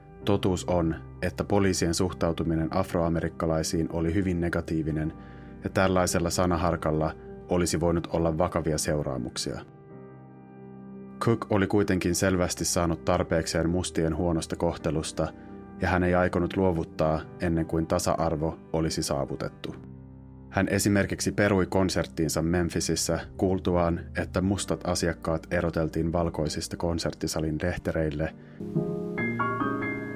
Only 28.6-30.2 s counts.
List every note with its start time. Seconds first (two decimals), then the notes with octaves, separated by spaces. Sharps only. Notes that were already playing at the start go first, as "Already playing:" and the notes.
Already playing: G#2 F3 G#3
28.75 F3 G#3
29.18 A#2 G#6 C7
29.39 C#6 F6
29.60 G#3 C#4 D#6 G6
29.82 G#6 C7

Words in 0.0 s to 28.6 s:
Totuus on, että poliisien suhtautuminen afroamerikkalaisiin oli hyvin negatiivinen ja tällaisella sanaharkalla olisi voinut olla vakavia seuraamuksia. Cook oli kuitenkin selvästi saanut tarpeekseen mustien huonosta kohtelusta ja hän ei aikonut luovuttaa ennen kuin tasa-arvo olisi saavutettu. Hän esimerkiksi perui konserttiinsa Memphisissä kuultuaan, että mustat asiakkaat eroteltiin valkoisista konserttisalin lehtereille–